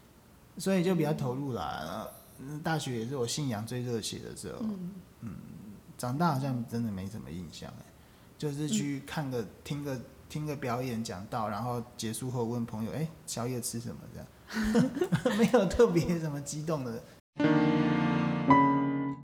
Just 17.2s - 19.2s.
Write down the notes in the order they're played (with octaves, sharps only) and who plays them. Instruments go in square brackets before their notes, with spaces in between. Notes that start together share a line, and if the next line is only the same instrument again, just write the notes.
[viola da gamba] F2 D3 A#3 [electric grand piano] D#3 D4
[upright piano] C#3 B5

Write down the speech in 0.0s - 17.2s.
所以就比较投入啦。嗯，大学也是我信仰最热血的时候。嗯，嗯，长大好像真的没什么印象哎，就是去看个、听个、听个表演讲道，然后结束后问朋友：“哎，宵夜吃什么？”这样， 没有特别什么激动的